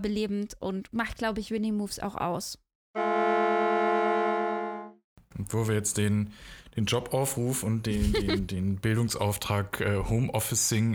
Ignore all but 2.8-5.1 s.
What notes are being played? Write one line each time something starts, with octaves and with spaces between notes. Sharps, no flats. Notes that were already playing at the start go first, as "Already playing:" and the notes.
G#3 A3 F4